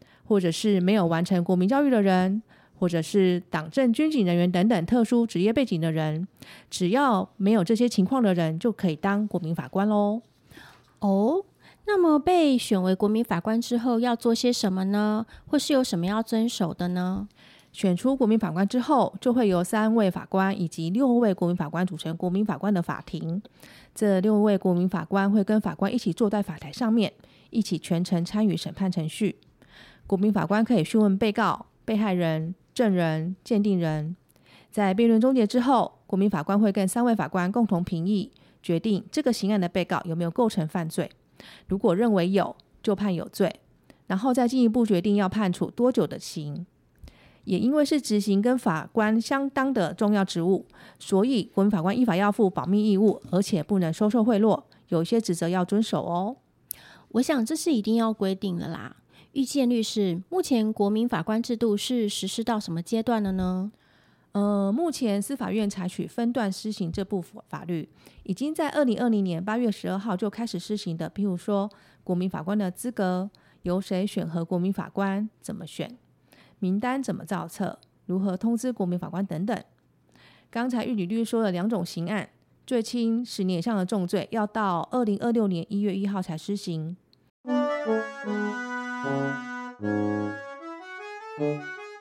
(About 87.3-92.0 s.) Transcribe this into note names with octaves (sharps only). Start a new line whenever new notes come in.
B3 D4 D5
E5
D5
A3 C#4 C#5
G#3 B3 B4
C#3
G#2 C#4 C#5
E4 E5
F#4 F#5
G#4 G#5
A4 A5
D3 G#4 G#5
F#4 F#5
G#4 G#5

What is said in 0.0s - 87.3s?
或者是没有完成国民教育的人。或者是党政军警人员等等特殊职业背景的人，只要没有这些情况的人，就可以当国民法官喽。哦，那么被选为国民法官之后要做些什么呢？或是有什么要遵守的呢？选出国民法官之后，就会由三位法官以及六位国民法官组成国民法官的法庭。这六位国民法官会跟法官一起坐在法台上面，一起全程参与审判程序。国民法官可以讯问被告、被害人。证人、鉴定人，在辩论终结之后，国民法官会跟三位法官共同评议，决定这个刑案的被告有没有构成犯罪。如果认为有，就判有罪，然后再进一步决定要判处多久的刑。也因为是执行跟法官相当的重要职务，所以国民法官依法要负保密义务，而且不能收受贿赂，有一些职责要遵守哦。我想这是一定要规定的啦。遇见律师，目前国民法官制度是实施到什么阶段了呢？呃，目前司法院采取分段施行这部法律，已经在二零二零年八月十二号就开始施行的。譬如说，国民法官的资格由谁选核国民法官，怎么选，名单怎么造册，如何通知国民法官等等。刚才玉女律师说的两种刑案，最轻十年以上的重罪，要到二零二六年一月一号才施行。